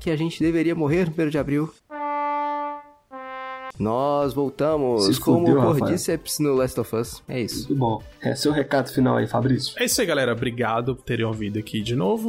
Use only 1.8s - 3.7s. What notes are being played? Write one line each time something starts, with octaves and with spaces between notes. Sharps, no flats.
D4
C4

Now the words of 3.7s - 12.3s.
Nós voltamos Se como fudeu, Cordyceps no Last of Us. É isso. Muito bom. É seu recado final aí, Fabrício. É isso aí, galera. Obrigado por terem ouvido aqui de novo.